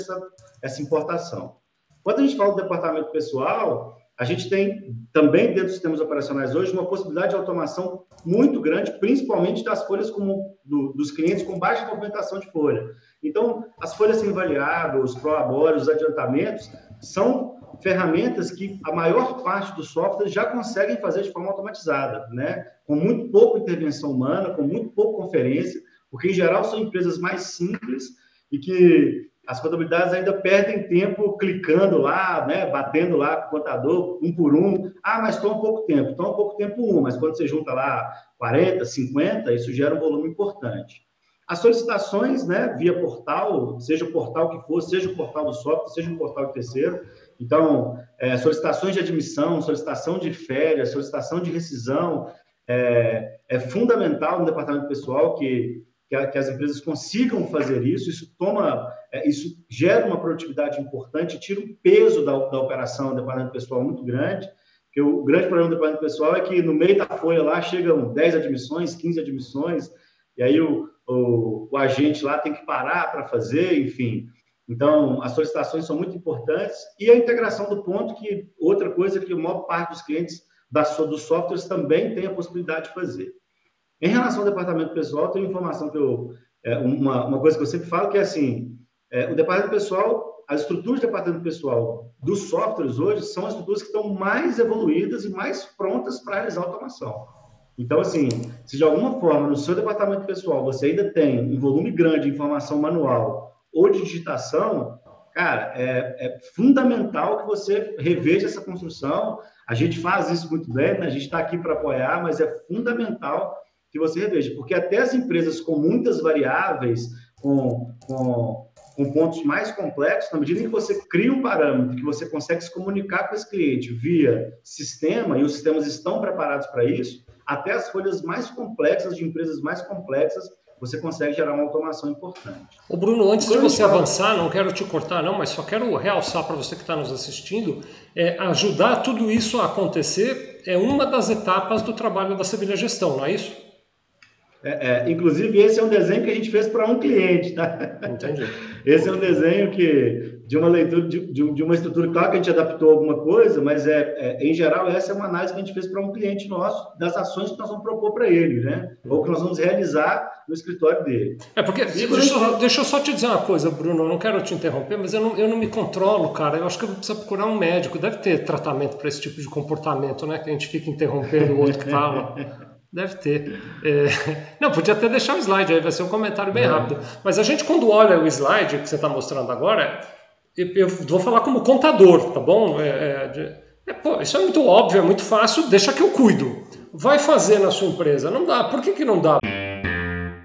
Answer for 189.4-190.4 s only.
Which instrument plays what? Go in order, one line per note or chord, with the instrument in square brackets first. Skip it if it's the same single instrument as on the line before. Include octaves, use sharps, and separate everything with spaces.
[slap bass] G2
F2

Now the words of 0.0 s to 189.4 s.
essa, essa importação. Quando a gente fala do departamento pessoal, a gente tem também dentro dos sistemas operacionais hoje uma possibilidade de automação muito grande, principalmente das folhas com, do, dos clientes com baixa movimentação de folha. Então, as folhas sem variável, os proabórios, os adiantamentos, são ferramentas que a maior parte dos softwares já conseguem fazer de forma automatizada, né? com muito pouco intervenção humana, com muito pouco conferência, porque em geral são empresas mais simples e que as contabilidades ainda perdem tempo clicando lá, né, batendo lá com o contador, um por um. Ah, mas toma pouco tempo. Toma pouco tempo um, mas quando você junta lá 40, 50, isso gera um volume importante. As solicitações, né, via portal, seja o portal que for, seja o portal do software, seja um portal terceiro. Então, é, solicitações de admissão, solicitação de férias, solicitação de rescisão, é, é fundamental no departamento pessoal que que, a, que as empresas consigam fazer isso, isso toma, é, isso gera uma produtividade importante, tira o peso da, da operação do departamento pessoal muito grande, porque o grande problema do departamento pessoal é que no meio da folha lá chegam 10 admissões, 15 admissões, e aí o, o, o agente lá tem que parar para fazer, enfim. Então, as solicitações são muito importantes e a integração do ponto, que outra coisa que a maior parte dos clientes dos softwares também tem a possibilidade de fazer. Em relação ao departamento pessoal, tem informação que eu, é, uma, uma coisa que eu sempre falo que é assim, é, o departamento pessoal, as estruturas de departamento pessoal dos softwares hoje são as estruturas que estão mais evoluídas e mais prontas para realizar automação. Então, assim, se de alguma forma no seu departamento pessoal você ainda tem um volume grande de informação manual ou de digitação, cara, é, é fundamental que você reveja essa construção. A gente faz isso muito bem, né? a gente está aqui para apoiar, mas é fundamental que você reveja, porque até as empresas com muitas variáveis, com, com, com pontos mais complexos, na medida em que você cria um parâmetro, que você consegue se comunicar com esse cliente via sistema, e os sistemas estão preparados para isso, até as folhas mais complexas, de empresas mais complexas, você consegue gerar uma automação importante. O Bruno, antes Quando de você fala... avançar, não quero te cortar não, mas só quero realçar para você que está nos assistindo, é, ajudar tudo isso a acontecer é uma das etapas do trabalho da Sevilha Gestão, não é isso? É, é, inclusive, esse é um desenho que a gente fez para um cliente, tá? Entendi. Esse é um desenho que de uma leitura de, de, uma estrutura, claro que a gente adaptou alguma coisa, mas é, é, em geral essa é uma análise que a gente fez para um cliente nosso das ações que nós vamos propor para ele, né? Ou que nós vamos realizar no escritório dele. É porque deixa, eu, deixa eu só te dizer uma coisa, Bruno, eu não quero te interromper, mas eu não, eu não me controlo, cara. Eu acho que eu preciso procurar um médico. Deve ter tratamento para esse tipo de comportamento, né? Que a gente fica interrompendo o outro que fala. Deve ter. É... Não, podia até deixar o slide aí, vai ser um comentário bem rápido. Mas a gente, quando olha o slide que você está mostrando agora, eu vou falar como contador, tá bom? É, é, é, pô, isso é muito óbvio, é muito fácil, deixa que eu cuido. Vai fazer na sua empresa? Não dá. Por que, que não dá?